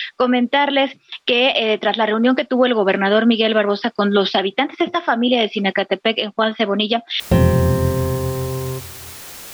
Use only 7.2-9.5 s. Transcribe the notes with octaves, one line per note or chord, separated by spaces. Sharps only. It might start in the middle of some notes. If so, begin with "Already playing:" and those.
E1 F2 C3